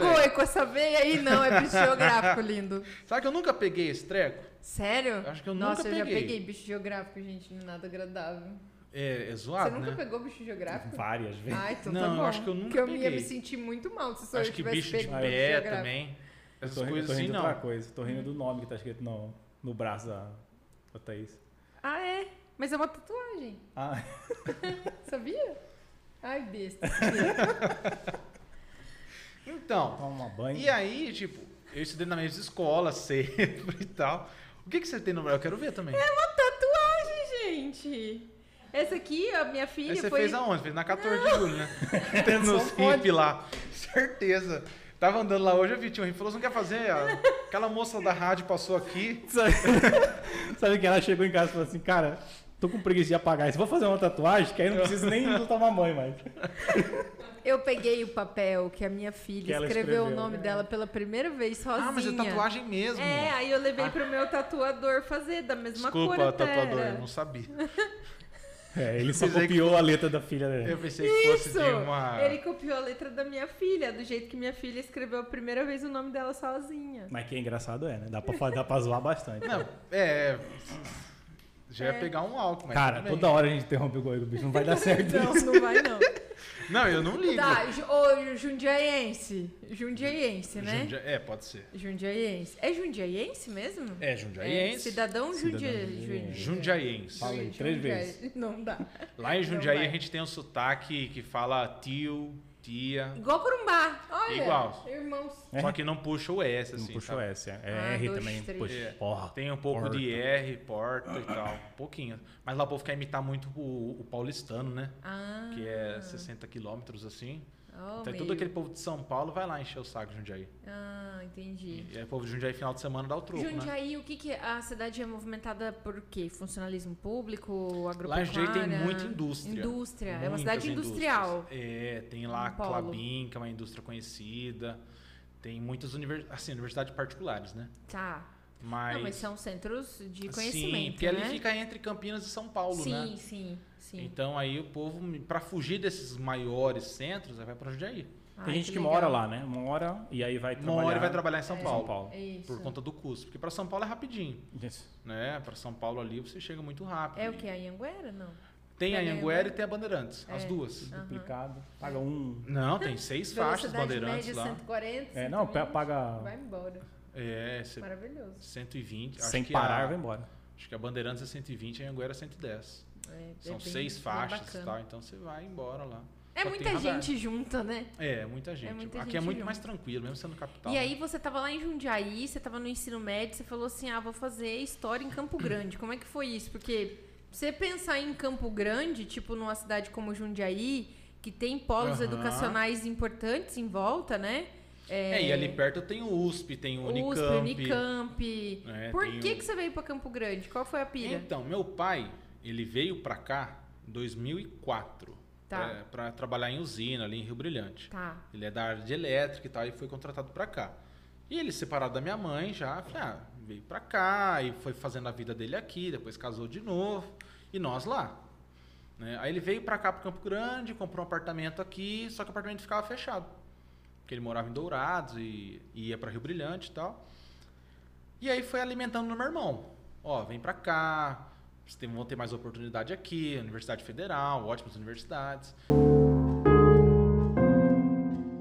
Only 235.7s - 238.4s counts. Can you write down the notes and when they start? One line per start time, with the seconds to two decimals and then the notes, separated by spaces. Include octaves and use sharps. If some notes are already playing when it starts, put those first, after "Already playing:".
Already playing: D2 D3 A3 C4
236.45 D2 D3 G#3 G#4
237.37 C3 F3 B3 C5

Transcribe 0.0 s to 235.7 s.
Goi, com essa veia aí? Não, é bicho geográfico, lindo. Sabe que eu nunca peguei esse treco? Sério? Acho que eu Nossa, nunca eu já peguei. peguei bicho geográfico, gente, não é nada agradável. É, é Você zoado, nunca né? pegou bicho geográfico? Várias vezes. Ah, então Não, tá eu bom. acho que eu nunca Porque eu ia peguei. me sentir muito mal se só Acho eu que tivesse bicho de pé também. Eu Essas tô, rindo- coisas eu tô assim, rindo de não. outra coisa. Tô rindo do nome que tá escrito no, no braço da, da Thaís. Ah, é? Mas é uma tatuagem. Ah, Sabia? Ai, besta. Então, toma banho. e aí, tipo, eu estudei na mesma escola sempre e tal. O que, que você tem no braço? Eu quero ver também. É uma tatuagem, gente. Essa aqui, a minha filha Aí você foi... fez aonde? Fez na 14 de julho, né? Nos onde? hip lá. Certeza. Tava andando lá hoje, eu vi, tinha um. Falou, você não quer fazer? Ah, Aquela moça da rádio passou aqui. Sabe, sabe que ela chegou em casa e falou assim, cara, tô com preguiça de apagar isso. Vou fazer uma tatuagem que aí não preciso nem tomar banho mais. Eu peguei o papel que a minha filha ela escreveu, o escreveu. nome dela pela primeira vez sozinha. Ah, mas é tatuagem mesmo. É, aí eu levei pro meu tatuador fazer da mesma Desculpa, cor até tatuador, era. eu não sabia. É, ele só Pensei que copiou a letra da filha dele. Eu pensei que fosse Isso! de uma. Ele copiou a letra da minha filha, do jeito que minha filha escreveu a primeira vez o nome dela sozinha. Mas que é engraçado é, né? Dá pra, dá pra zoar bastante. Não, é. Já ia É. pegar um álcool, mas. Cara, toda hora a gente interrompe o Goico, bicho. Não vai dar certo Não, isso. não vai não. Não, eu não ligo. Tá, ô, jundiaiense. Jundiaiense, né? Jundia- É, pode ser. Jundiaiense. É jundiaiense mesmo? É, jundiaiense. É, cidadão Cidadão jundia... jundiaiense. Jundiaiense. Fala aí, três vezes. Não dá. Lá em Jundiaí a gente tem um sotaque que fala tio, tia. Igual Corumbá. Olha. Igual. Irmãos. É. Só que não puxa o S, Não assim. puxou sabe? S, é, é Ah, R dois, também. três. Poxa, É. porra. Tem um pouco Porta. de R, porta e tal. Um pouquinho. Mas lá o povo quer imitar muito o, o paulistano, né? Ah. Que é 60 quilômetros assim. Oh, então meio. todo aquele povo de São Paulo vai lá encher o saco de Jundiaí. Ah, entendi. E aí o povo de Jundiaí final de semana dá o troco, né? Jundiaí, o que que a cidade é movimentada por quê? Funcionalismo público, Lá agropecuária? em Jundiaí tem muita indústria. Indústria, é uma cidade industrial. indústrias. É, tem lá a. Clabin, que é uma indústria conhecida. Tem muitas univers... assim, universidades particulares, né? Tá. Mas, Não, mas são centros de sim, conhecimento, porque né? ali fica entre Campinas e São Paulo, sim, né? sim, sim. Então aí o povo, para fugir desses maiores centros, aí vai para Jundiaí. Ai, Tem gente que, legal. mora lá, né? Mora e aí vai trabalhar. hora vai trabalhar em São É. Paulo, São Paulo. É isso. por conta do custo. Porque para São Paulo é rapidinho, Isso. né? Para São Paulo ali você chega muito rápido. É o que? A Anhanguera? Não. Tem a Pega Anhanguera e tem a Bandeirantes, as É. duas. Aham. Duplicado. Paga um. Não, tem seis faixas Bandeirantes média lá. 140, É, não, 120, paga- Vai embora. É, Maravilhoso. 120. acho Sem que parar, a, vai embora. Acho que a Bandeirantes é 120 e a Anhanguera é 110. É, São é bem- seis bem faixas e tal, então você vai embora lá. É Só muita gente junta, né? É, muita gente. muita Aqui gente é muito junto. mais tranquilo, mesmo sendo capital. E né? aí você tava lá em Jundiaí, você tava no ensino médio, você falou assim, ah, vou fazer história em Campo Grande. Como é que foi isso? Porque você pensar em Campo Grande, tipo numa cidade como Jundiaí, que tem polos Aham. educacionais importantes em volta, né? É, e ali perto tem o USP, tem o Unicamp. USP, Unicamp. É, Por que, o- que você veio pra Campo Grande? Qual foi a pira? Então, meu pai, ele veio pra cá em 2004. Tá. Pra, pra trabalhar em usina ali em Rio Brilhante. Tá. Ele é da área de elétrica e tal, e foi contratado pra cá. E ele, separado da minha mãe, já falei, ah, veio pra cá e foi fazendo a vida dele aqui, depois casou de novo, e nós lá. né? Aí ele veio pra cá, pro Campo Grande, comprou um apartamento aqui, só que o apartamento ficava fechado. Porque ele morava em Dourados e, e ia pra Rio Brilhante e tal. E aí foi alimentando no meu irmão. Ó, vem pra cá, vocês tem- vão ter mais oportunidade aqui, Universidade Federal, ótimas universidades.